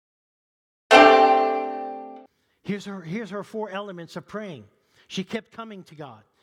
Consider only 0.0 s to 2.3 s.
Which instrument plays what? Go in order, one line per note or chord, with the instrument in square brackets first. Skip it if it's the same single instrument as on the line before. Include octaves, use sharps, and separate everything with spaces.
[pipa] A3 C4 D4 G4